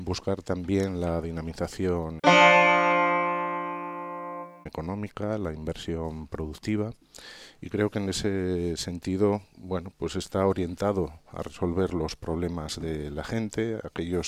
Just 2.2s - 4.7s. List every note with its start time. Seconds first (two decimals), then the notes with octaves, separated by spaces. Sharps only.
2.24 F3 D4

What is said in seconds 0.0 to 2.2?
buscar también la dinamización